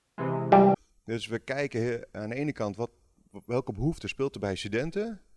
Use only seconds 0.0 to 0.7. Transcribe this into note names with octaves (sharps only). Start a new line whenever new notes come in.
C3 E3 G#3
G3